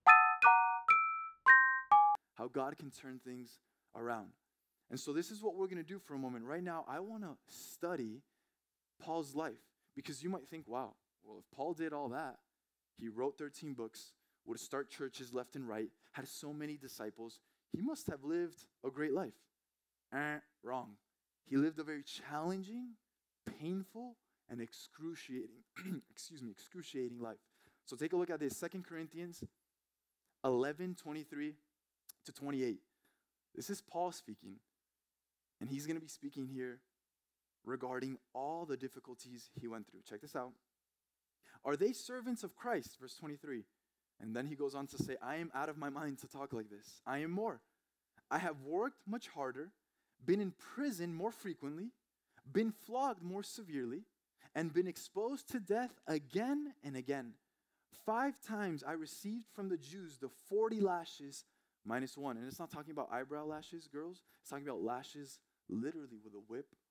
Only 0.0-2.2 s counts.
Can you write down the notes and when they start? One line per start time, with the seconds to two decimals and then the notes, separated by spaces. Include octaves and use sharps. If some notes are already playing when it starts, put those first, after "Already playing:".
0.07 F#5 A5 D#6 E6 A6 D#7
0.42 F#5 A#5 D6 F#6 D#7
0.88 E6 D7
1.46 C6 G6 A#6
1.91 G#5 D6